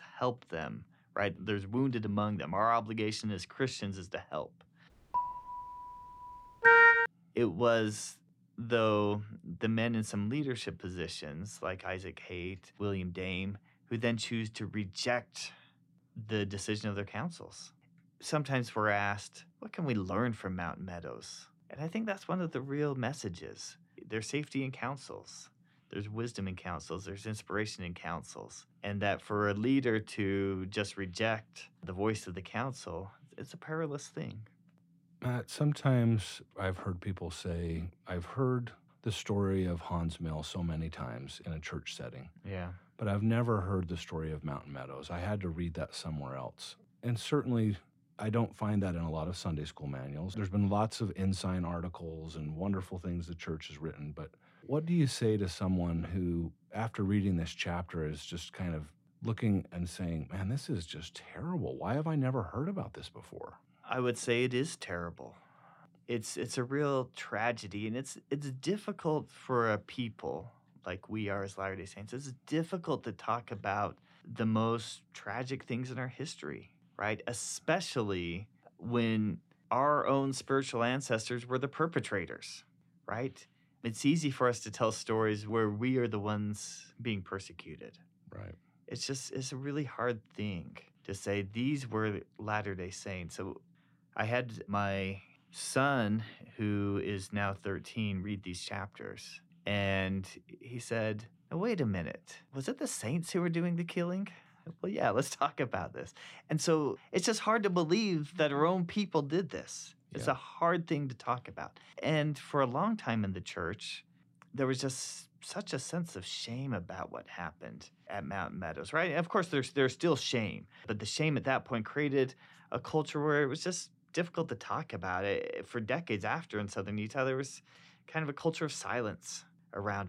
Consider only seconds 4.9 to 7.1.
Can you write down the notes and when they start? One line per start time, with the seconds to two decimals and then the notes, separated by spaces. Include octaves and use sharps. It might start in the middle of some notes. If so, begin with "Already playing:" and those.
5.14 B5
6.65 A#4 G6 A#6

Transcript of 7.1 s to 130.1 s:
It was, though, the men in some leadership positions, like Isaac Haight, William Dame, who then choose to reject the decision of their councils. Sometimes we're asked, what can we learn from Mount Meadows? And I think that's one of the real messages. their safety in councils. There's wisdom in councils. There's inspiration in councils. And that for a leader to just reject the voice of the council, it's a perilous thing. Matt, sometimes I've heard people say, I've heard the story of Haun's Mill so many times in a church setting, Yeah. but I've never heard the story of Mountain Meadows. I had to read that somewhere else. And certainly, I don't find that in a lot of Sunday school manuals. There's been lots of ensign articles and wonderful things the church has written, but what do you say to someone who, after reading this chapter, is just kind of looking and saying, man, this is just terrible. Why have I never heard about this before? I would say it is terrible. It's it's a real tragedy and it's it's difficult for a people like we are as Latter-day Saints. It's difficult to talk about the most tragic things in our history, right? Especially when our own spiritual ancestors were the perpetrators, right? It's easy for us to tell stories where we are the ones being persecuted. Right. it's just it's a really hard thing to say these were latter day saints. So i had my son who is now 13 read these chapters. And he said "Now, wait a minute. Was it the saints who were doing the killing? Well yeah let's talk about this. And so it's just hard to believe that our own people did this it's Yeah. a hard thing to talk about and for a long time in the church there was just such a sense of shame about what happened at Mountain Meadows, right? Of course, there's there's still shame, but the shame at that point created a culture where it was just difficult to talk about it. For decades after in southern Utah, there was kind of a culture of silence around